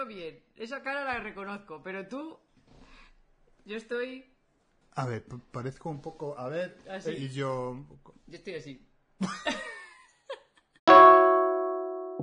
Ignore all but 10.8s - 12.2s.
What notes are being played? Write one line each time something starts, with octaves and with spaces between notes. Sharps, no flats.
E4 F#4 C#5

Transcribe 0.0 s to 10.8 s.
bien. Esa cara la reconozco, pero tú. Yo estoy. A ver, parezco un poco... A ver, Así. eh, y yo... Yo estoy así.